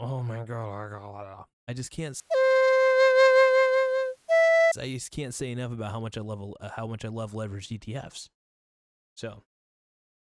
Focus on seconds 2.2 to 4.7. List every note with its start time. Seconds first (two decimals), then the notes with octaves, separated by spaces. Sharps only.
2.30 E5
2.34 C5
4.29 E5